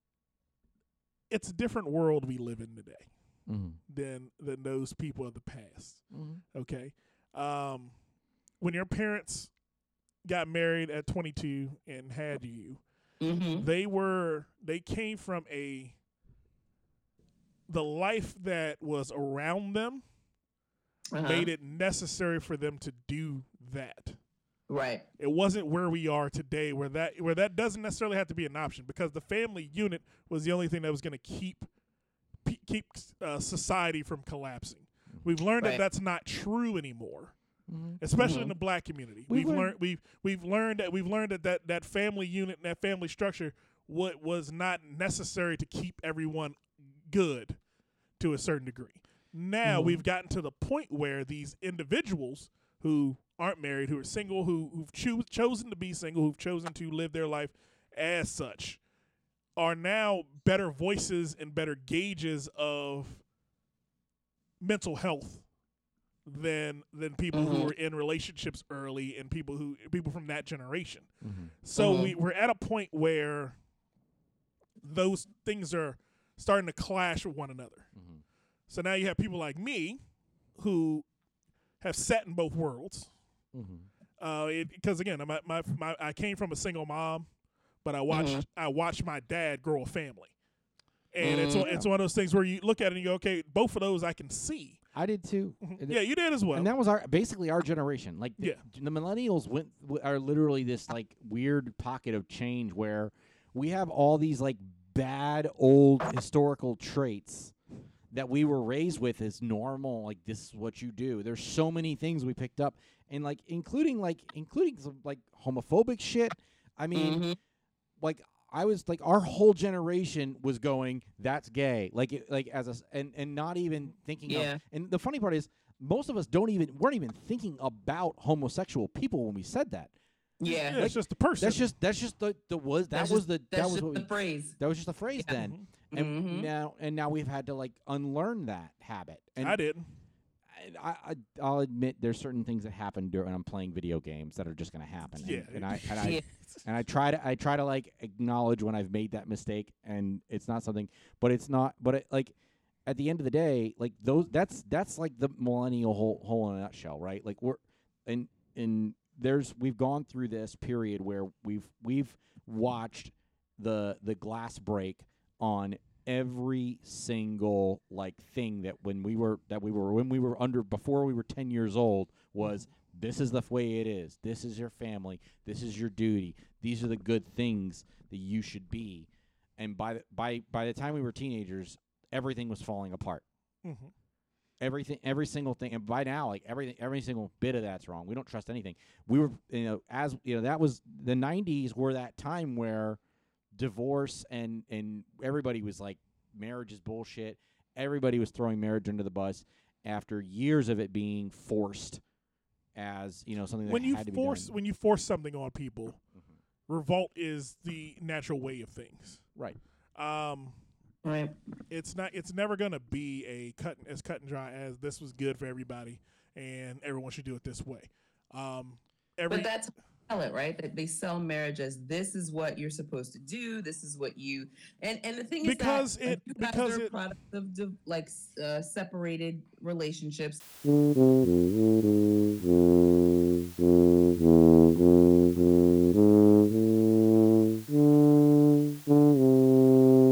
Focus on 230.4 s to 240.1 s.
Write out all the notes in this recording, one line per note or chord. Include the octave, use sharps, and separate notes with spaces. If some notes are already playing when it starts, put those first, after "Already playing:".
D3
C3
F2
A2
G#2
F2
F2
E2
F2
F2
G#2
A2
D3
D3
C3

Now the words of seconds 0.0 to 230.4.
It's a different world we live in today Mhm. than than those people of the past. Mhm. Okay, um, when your parents got married at 22 and had you, Mm-hmm. they were they came from a the life that was around them Uh-huh. made it necessary for them to do that. Right. It wasn't where we are today, where that where that doesn't necessarily have to be an option because the family unit was the only thing that was going to keep pe- keep uh, society from collapsing. We've learned Right. that that's not true anymore, Mhm. especially in Mhm. the black community. We've We've, learned- learned we've we've learned that we've learned that that, that family unit and that family structure what was not necessary to keep everyone good to a certain degree. Now Mhm. we've gotten to the point where these individuals who aren't married, who are single, who who've choo- chosen to be single, who've chosen to live their life as such, are now better voices and better gauges of mental health than than people who Mhm. were in relationships early and people who people from that generation. Mhm. So Mhm. we, we're at a point where those things are starting to clash with one another. Mhm. So now you have people like me who have sat in both worlds. Mhm. Uh, because again, my, my my I came from a single mom, but I watched I watched my dad grow a family, and it's one, Mhm. it's one of those things where you look at it and you go, okay, both of those I can see. I did too. And Yeah, you did as well. and that was our basically our generation. Like the, Yeah. the millennials went w- are literally this like weird pocket of change where we have all these like bad old historical traits that we were raised with as normal. Like this is what you do. There's so many things we picked up, and like including like including some like homophobic shit. I mean, Mhm. like I was like our whole generation was going that's gay like it, like as a and and not even thinking Yeah. of and the funny part is most of us don't even weren't even thinking about homosexual people when we said that Yeah. Yeah, it's just the person. That's just that's just the the was that That's was the that was just what the phrase. that was just a phrase Yeah. then. And Mhm. now and now we've had to like unlearn that habit. And I didn't. and I, I I'll admit there's certain things that happen during when I'm playing video games that are just going to happen. And, Yeah. and I and I and I try to I try to like acknowledge when I've made that mistake and it's not something but it's not but it, like at the end of the day like those that's that's like the millennial whole whole in a nutshell right like we're and and there's we've gone through this period where we've we've watched the the glass break on every single like thing that when we were that we were when we were under before we were 10 years old was this is the way it is. This is your family. This is your duty. These are the good things that you should be. And by the, by by the time we were teenagers everything was falling apart. Mhm. Everything every single thing and by now like everything every single bit of that's wrong we don't trust anything we were you know as you know that was the 90s were that time where divorce and and everybody was like marriage is bullshit everybody was throwing marriage under the bus after years of it being forced as you know something that When you had to force be done. when you force something on people, Mhm. revolt is the natural way of things. right Um, Right. it's not. It's never gonna be a cut as cut and dry as this was good for everybody and everyone should do it this way. Um, every But that's sell it, right? That they sell marriage as this is what you're supposed to do. This is what you and and the thing Because is that it- guys because it- products of div- like uh, separated relationships.